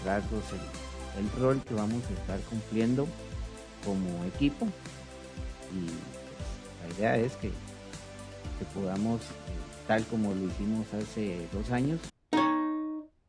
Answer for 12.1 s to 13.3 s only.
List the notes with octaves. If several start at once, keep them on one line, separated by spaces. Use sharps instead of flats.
D#4 C#5